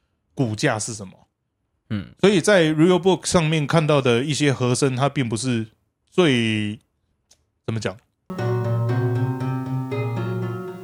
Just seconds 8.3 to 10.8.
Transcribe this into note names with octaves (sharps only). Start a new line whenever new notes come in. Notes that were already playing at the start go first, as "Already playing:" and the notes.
Already playing: F#3
A#2 F#4
A#2
C3 F#4
C3
C3
C3
A#2 G#4
F#3 F4
F#3 F4
F#3